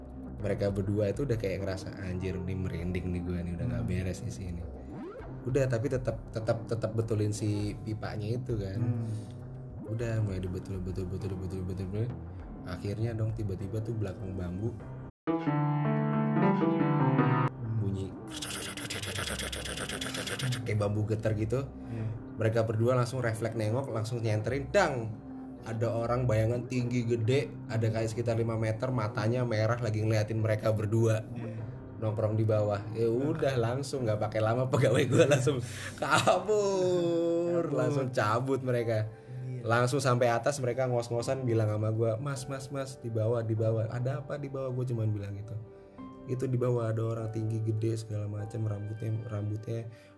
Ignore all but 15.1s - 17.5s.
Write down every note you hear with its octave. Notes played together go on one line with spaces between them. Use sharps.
E3
D3
A3
A3
F3
G3
E3
D3
C3
B2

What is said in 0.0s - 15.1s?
mereka berdua itu udah kayak ngerasa anjir nih merinding nih gue nih udah nggak beres di sini. Udah tapi tetap tetap tetap betulin si pipanya itu kan. Udah mulai dibetul betul betul betul betul betul. Akhirnya dong tiba-tiba tuh belakang bambu